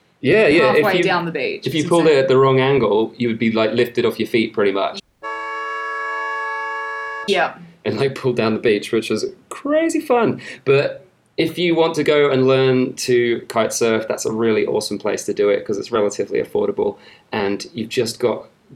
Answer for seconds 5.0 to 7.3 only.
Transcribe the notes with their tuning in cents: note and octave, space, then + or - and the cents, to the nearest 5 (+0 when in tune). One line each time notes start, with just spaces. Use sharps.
E4 -20 A4 +15 C#5 +20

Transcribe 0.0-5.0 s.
Yeah, yeah. halfway if you, down the beach. if you pulled insane. it at the wrong angle, you would be like lifted off your feet pretty much.